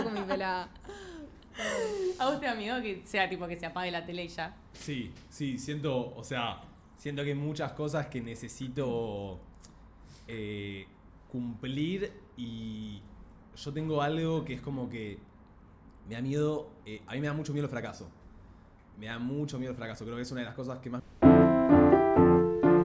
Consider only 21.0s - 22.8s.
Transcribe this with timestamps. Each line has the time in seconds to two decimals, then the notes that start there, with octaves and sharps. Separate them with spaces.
21.22 F2 D3 F3 C4 E4
21.69 F2 D3 F3 D4 F4
21.92 E4 G4
22.15 F2 D3 F3 F4 A4
22.63 D3 F3 D4 F4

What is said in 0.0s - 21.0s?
con mi pelada. ¿A vos te da miedo que sea tipo que se apague la tele y ya? Sí, sí, siento, o sea, siento que hay muchas cosas que necesito eh, cumplir y yo tengo algo que es como que me da miedo, eh, a mí me da mucho miedo el fracaso. Me da mucho miedo el fracaso, creo que es una de las cosas que más